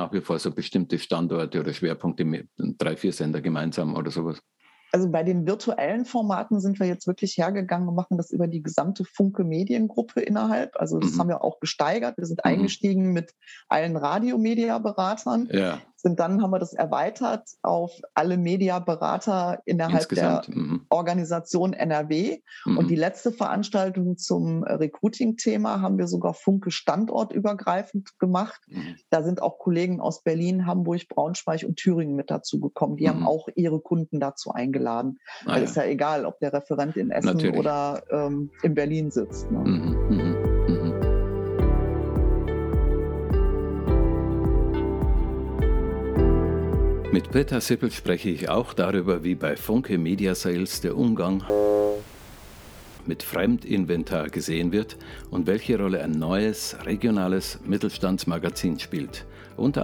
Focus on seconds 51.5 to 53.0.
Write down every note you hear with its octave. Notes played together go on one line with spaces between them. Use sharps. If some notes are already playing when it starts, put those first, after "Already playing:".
Already playing: G#2